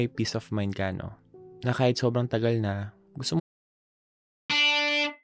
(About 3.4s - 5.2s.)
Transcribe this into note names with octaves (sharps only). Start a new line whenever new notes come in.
D4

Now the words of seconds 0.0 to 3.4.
peace of mind ka, no? Na kahit sobrang tagal na, gusto